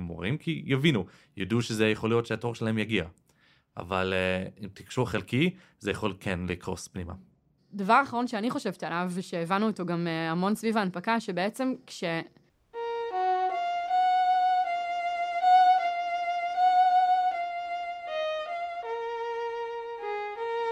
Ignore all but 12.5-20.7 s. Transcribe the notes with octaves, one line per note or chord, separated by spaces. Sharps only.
A#4
F#4
F5
F#5
F5
F#5
F5
F#5
F5
D#5
F5
A#4
G#4
A#4